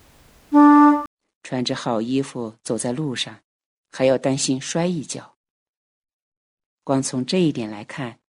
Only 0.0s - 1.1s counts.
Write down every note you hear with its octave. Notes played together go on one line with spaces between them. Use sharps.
D4